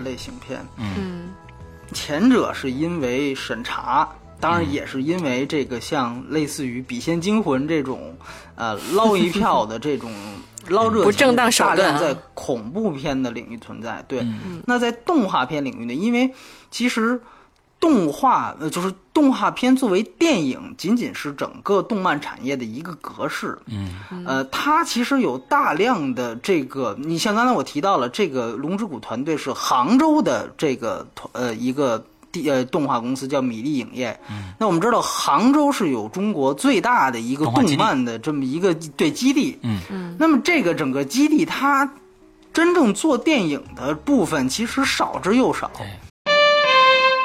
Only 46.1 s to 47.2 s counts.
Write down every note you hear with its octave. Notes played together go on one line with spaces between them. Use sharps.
D5
C5